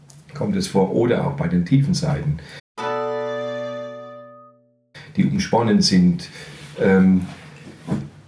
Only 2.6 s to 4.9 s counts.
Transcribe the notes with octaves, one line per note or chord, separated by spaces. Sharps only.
B2 F#4 A4 D5 A5 B5 D#6